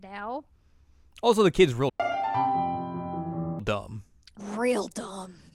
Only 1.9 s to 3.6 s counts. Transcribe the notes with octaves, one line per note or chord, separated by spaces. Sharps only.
F5
G5
A5
C3 G5 B5
F2
F2
F2
E3
E2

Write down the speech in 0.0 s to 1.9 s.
now. Also, the kid's real